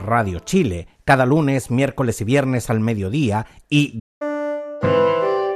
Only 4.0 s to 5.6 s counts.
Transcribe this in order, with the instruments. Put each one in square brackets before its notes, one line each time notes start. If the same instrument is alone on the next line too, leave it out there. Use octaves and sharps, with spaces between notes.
[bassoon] D4
[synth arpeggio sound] G#2 C3 D#3 [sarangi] E3 [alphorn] B4 [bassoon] C5
[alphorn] G4 [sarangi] D5